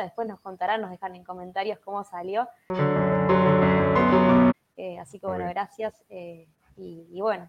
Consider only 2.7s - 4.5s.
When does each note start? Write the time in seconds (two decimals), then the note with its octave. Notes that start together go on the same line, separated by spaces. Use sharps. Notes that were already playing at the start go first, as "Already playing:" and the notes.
Already playing: F#3
2.79 D3
2.96 F#2
3.12 F#2
3.29 F#3 C6
3.46 D3
3.62 F#2
3.79 F#2
3.95 B3 C6
4.12 F#3
4.29 B2 D6